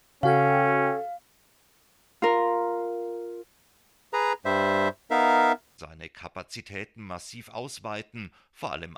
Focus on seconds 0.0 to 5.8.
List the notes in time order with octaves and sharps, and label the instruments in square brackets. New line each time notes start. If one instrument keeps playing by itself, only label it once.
[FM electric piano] C#3 F#4 G5 [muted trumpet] C#4 [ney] A4 [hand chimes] F5
[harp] F4 A#4
[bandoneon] G#4 B4 A#5
G2 G3 C5 E5
B3 D#4 A#4 E5 F5